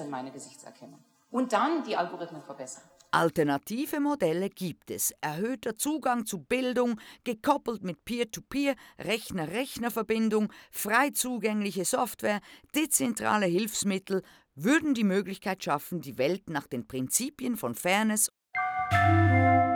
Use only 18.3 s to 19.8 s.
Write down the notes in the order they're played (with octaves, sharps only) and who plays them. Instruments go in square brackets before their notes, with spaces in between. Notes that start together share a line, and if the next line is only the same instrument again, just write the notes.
[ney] F#5 [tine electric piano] D6 G6 C7
[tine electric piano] G2 E6 A6 [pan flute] F5
[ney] E4
C4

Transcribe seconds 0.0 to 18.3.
denn meine Gesichtserkennung. Und dann die Algorithmen verbessern. Alternative Modelle gibt es. Erhöhter Zugang zu Bildung, gekoppelt mit Peer-to-Peer, Rechner-Rechner-Verbindung, frei zugängliche Software, dezentrale Hilfsmittel, würden die Möglichkeit schaffen, die Welt nach den Prinzipien von Fairness